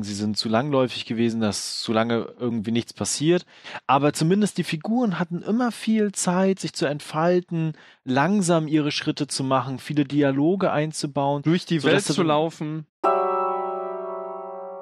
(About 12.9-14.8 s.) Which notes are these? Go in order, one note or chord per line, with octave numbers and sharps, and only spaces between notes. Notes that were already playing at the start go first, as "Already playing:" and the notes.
F#3 G3 C#5 E5